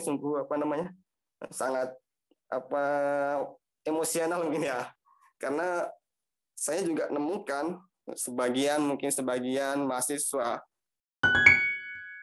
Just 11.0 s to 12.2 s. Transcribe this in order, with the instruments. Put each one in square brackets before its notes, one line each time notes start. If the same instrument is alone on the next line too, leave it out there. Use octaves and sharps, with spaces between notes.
[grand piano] F#6
G#6
C#7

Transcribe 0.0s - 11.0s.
sungguh apa namanya sangat apa emosional mungkin ya. Karena saya juga nemukan sebagian mungkin sebagian mahasiswa